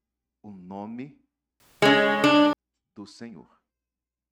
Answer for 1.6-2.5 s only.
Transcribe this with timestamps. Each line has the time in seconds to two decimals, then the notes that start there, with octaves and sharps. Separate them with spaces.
1.82 G#3 C#4
2.24 D4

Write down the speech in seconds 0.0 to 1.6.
o nome